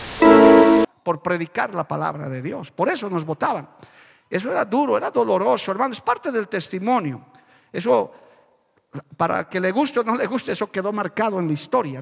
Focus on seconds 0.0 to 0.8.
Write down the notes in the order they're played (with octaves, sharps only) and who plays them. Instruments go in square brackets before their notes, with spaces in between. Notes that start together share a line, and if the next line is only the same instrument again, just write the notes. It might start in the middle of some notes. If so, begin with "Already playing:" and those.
[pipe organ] A3 C#4 A#4 [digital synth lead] E4